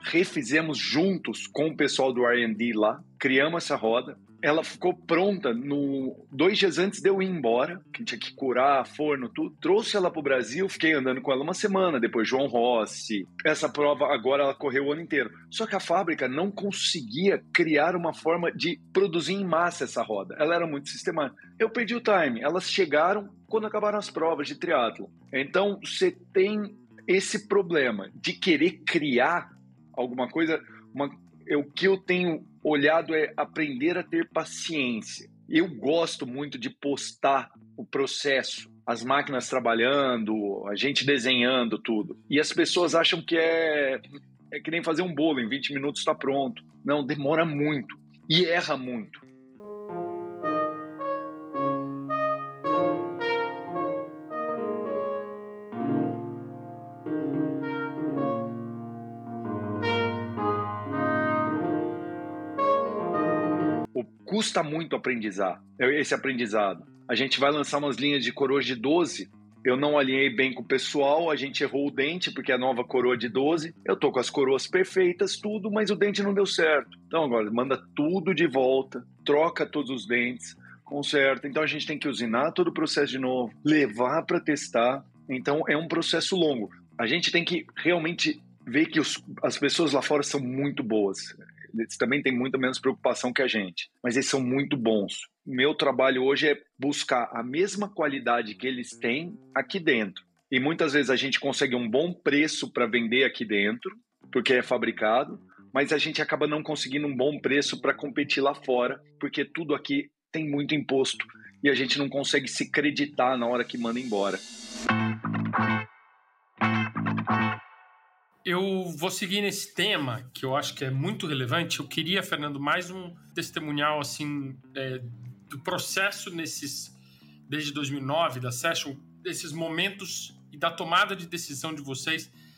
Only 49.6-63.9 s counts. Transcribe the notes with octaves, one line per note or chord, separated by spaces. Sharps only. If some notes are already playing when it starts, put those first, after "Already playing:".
Already playing: G#3
F3
D#3 D#5
C#5
C#3 C#5
D#5
D#3 C#5
F3
D#3
A#4
F3
D#3 C#5
A#3 D#5
A#3
G#3
G#3 C#5
A#2
C#3
D#3
F3
D#3
C#3
D#3
A#4
D#3
C#3
A#2 C#5
A#2
G#2
G#2
G#2
A#2 A#4
G#2 G#4
C#3
A#2 D#4
D#3
F3
D#3
G#3 C#5
A#3
G#3
F3
D#3 D#5
F3
D#3
F3
D#3
F3
D#3
A#2